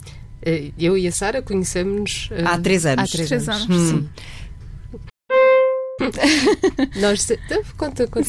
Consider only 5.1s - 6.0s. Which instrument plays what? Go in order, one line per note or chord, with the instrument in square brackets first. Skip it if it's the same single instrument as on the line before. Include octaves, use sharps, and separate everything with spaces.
[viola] C5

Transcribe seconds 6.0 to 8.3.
Nós, então, conta, conta.